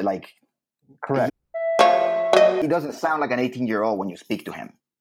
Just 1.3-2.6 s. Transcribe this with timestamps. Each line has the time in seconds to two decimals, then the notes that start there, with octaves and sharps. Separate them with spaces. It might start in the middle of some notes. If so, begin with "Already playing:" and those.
1.54 E5
1.79 F3 C#5
2.33 F#3 D#5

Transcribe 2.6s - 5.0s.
he doesn't sound like an 18 year old when you speak to him,